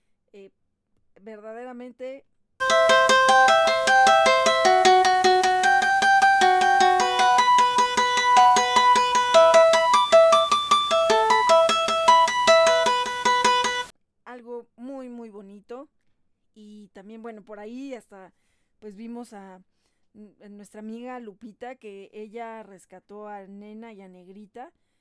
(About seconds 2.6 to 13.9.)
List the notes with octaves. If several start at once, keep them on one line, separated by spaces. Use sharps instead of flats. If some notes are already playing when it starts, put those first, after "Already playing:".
Already playing: C5
E5
C5
C5
G5
E5
C5
G5
E5
C5
E5
F#4
F#4
F#4
F#4
F#4
G5
G5
G5
G5
F#4
G5
F#4
B4
F#5
B5
B4
B4
B4
B5
F#5
B4
B5
B4
B4
E5
E5
B5
D6
E5
D6
D6
D6
E5
A4
B5
E5
E5
E5
B5
B5
E5
B4
B4
B4
B4
B4
B4